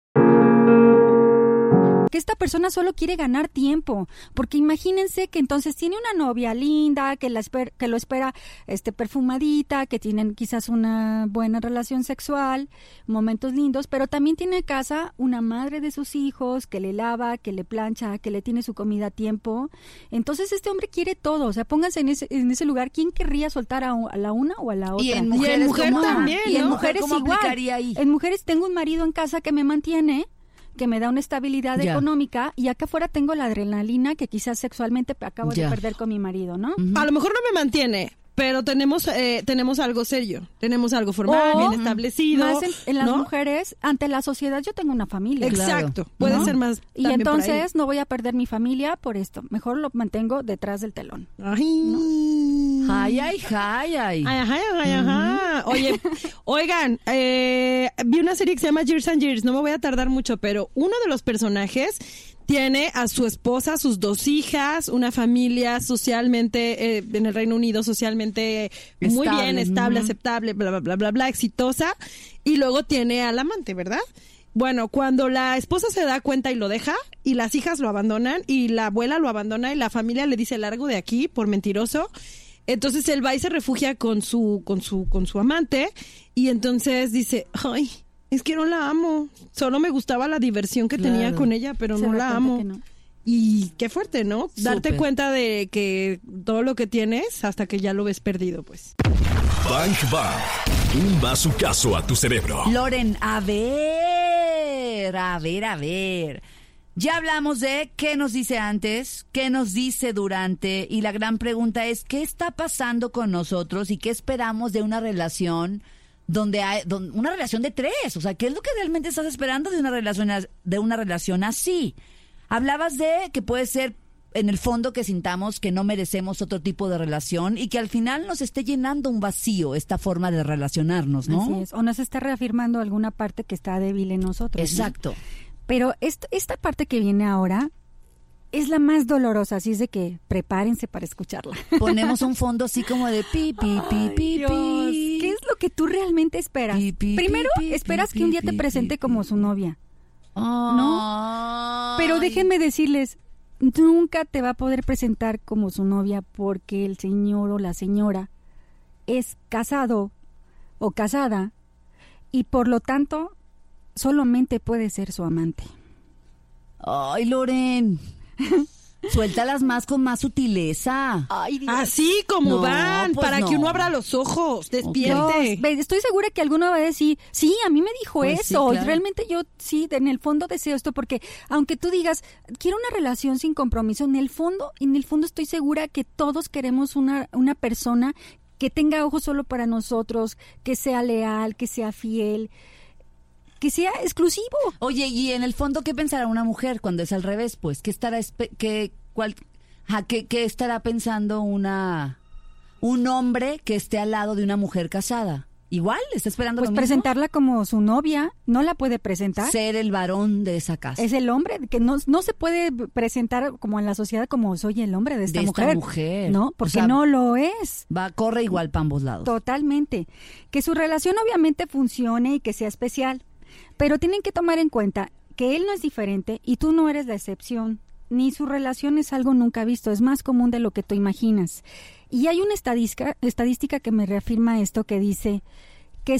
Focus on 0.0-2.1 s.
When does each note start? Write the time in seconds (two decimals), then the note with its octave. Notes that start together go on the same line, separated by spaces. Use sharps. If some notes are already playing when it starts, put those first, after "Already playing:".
0.16 C#3 F3 A#3
0.41 A#3
0.67 A#3
0.93 A#3
1.09 A#3
1.71 C#3 F#3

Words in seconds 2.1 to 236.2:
Que esta persona solo quiere ganar tiempo, porque imagínense que entonces tiene una novia linda, que la esper- que lo espera este perfumadita, que tienen quizás una buena relación sexual, momentos lindos, pero también tiene en casa una madre de sus hijos que le lava, que le plancha, que le tiene su comida a tiempo. Entonces este hombre quiere todo, o sea, pónganse en ese, en ese lugar, ¿quién querría soltar a, a la una o a la otra? Y en Y en mujeres mujer también, Y en mujeres ¿Cómo igual. ahí? En mujeres tengo un marido en casa que me mantiene, que me da una estabilidad Ya. económica y acá afuera tengo la adrenalina que quizás sexualmente acabo Ya. de perder con mi marido, ¿no? A lo mejor no me mantiene, pero tenemos eh, tenemos algo serio, tenemos algo formal, O, bien establecido. Más en, en las ¿no? mujeres, ante la sociedad yo tengo una familia. Exacto, Claro. puede ¿no? ser más. Y entonces no voy a perder mi familia por esto. Mejor lo mantengo detrás del telón. Ay. Ay, ay, ay, ay. Ay, ajá, ay, ajá. Oye, oigan, eh, vi una serie que se llama Years and Years, no me voy a tardar mucho, pero uno de los personajes tiene a su esposa, sus dos hijas, una familia socialmente, eh, en el Reino Unido, socialmente muy Estable, bien, estable, aceptable, bla, bla, bla, bla, bla, exitosa, y luego tiene al amante, ¿verdad? Bueno, cuando la esposa se da cuenta y lo deja, y las hijas lo abandonan, y la abuela lo abandona, y la familia le dice largo de aquí por mentiroso, entonces él va y se refugia con su, con su, con su amante, y entonces dice, ay, es que no la amo, solo me gustaba la diversión que tenía con ella, pero Se no la amo. que no. Y qué fuerte, ¿no? Darte cuenta de que todo lo que tienes hasta que ya lo ves perdido, pues. Bang Bang. Un bazucazo a tu cerebro. Loren, a ver, a ver, a ver. Ya hablamos de qué nos dice antes, qué nos dice durante, y la gran pregunta es, ¿qué está pasando con nosotros y qué esperamos de una relación donde hay, una relación de tres? O sea, ¿qué es lo que realmente estás esperando de una relación, de una relación así? Hablabas de que puede ser en el fondo que sintamos que no merecemos otro tipo de relación y que al final nos esté llenando un vacío esta forma de relacionarnos, ¿no? Así es. O nos está reafirmando alguna parte que está débil en nosotros. ¿no? Exacto. Pero est- esta parte que viene ahora es la más dolorosa, así es de que prepárense para escucharla. Ponemos un fondo así como de pi, pi, pi, pi, Dios, pi. ¿Qué es lo que tú realmente esperas? Pi, pi, Primero, esperas que un día te presente como su novia. No. Pero déjenme decirles, nunca te va a poder presentar como su novia porque el señor o la señora es casado o casada y por lo tanto solamente puede ser su amante. Ay, Loren. Suéltalas más con más sutileza. Ay, Así como No, van, pues para no. que uno abra los ojos, despierte. estoy segura que alguno va a decir, sí, a mí me dijo Pues sí, eso, y realmente yo sí, en el fondo deseo esto, porque aunque tú digas, quiero una relación sin compromiso, en el fondo, en el fondo estoy segura que todos queremos una, una persona que tenga ojos solo para nosotros, que sea leal, que sea fiel, que sea exclusivo. Oye, y en el fondo, ¿qué pensará una mujer cuando es al revés? Pues, ¿qué estará, qué, cuál, ajá, qué, qué estará pensando una, un hombre que esté al lado de una mujer casada? Igual, está esperando Pues lo mismo? presentarla como su novia, no la puede presentar. Ser el varón de esa casa. Es el hombre, que no, no se puede presentar como en la sociedad como soy el hombre de esta, De esta mujer. mujer. No, O porque sea, no lo es. Va, corre igual para ambos lados. Totalmente. Que su relación obviamente funcione y que sea especial. Pero tienen que tomar en cuenta que él no es diferente y tú no eres la excepción. Ni su relación es algo nunca visto, es más común de lo que tú imaginas. Y hay una estadística, estadística que me reafirma esto que dice que